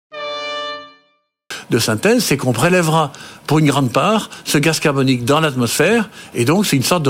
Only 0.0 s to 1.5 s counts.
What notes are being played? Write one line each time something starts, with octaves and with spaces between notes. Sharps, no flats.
F#2 D3 F#3 D5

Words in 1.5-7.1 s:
de synthèse, c'est qu'on prélèvera pour une grande part ce gaz carbonique dans l'atmosphère, et donc c'est une sorte de